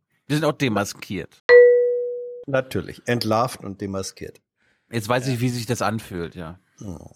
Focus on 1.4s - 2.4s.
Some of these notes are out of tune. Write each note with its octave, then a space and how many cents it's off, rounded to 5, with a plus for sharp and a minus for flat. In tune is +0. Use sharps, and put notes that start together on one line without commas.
B4 -25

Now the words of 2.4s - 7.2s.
Natürlich, entlarvt und demaskiert. Jetzt weiß ich, wie sich das anfühlt, ja.